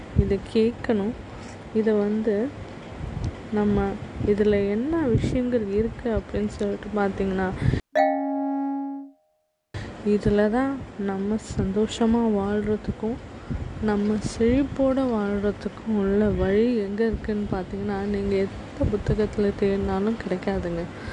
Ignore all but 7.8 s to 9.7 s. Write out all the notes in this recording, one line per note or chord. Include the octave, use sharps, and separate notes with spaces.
C#4 D#5 F5 G5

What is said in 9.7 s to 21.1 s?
இதில் தான் நம்ம சந்தோஷமாக வாழ்கிறதுக்கும் நம்ம செழிப்போடு வாழ்கிறதுக்கும் உள்ள வழி எங்கே இருக்குதுன்னு பார்த்தீங்கன்னா நீங்கள் எந்த புத்தகத்தில் தேடினாலும் கிடைக்காதுங்க.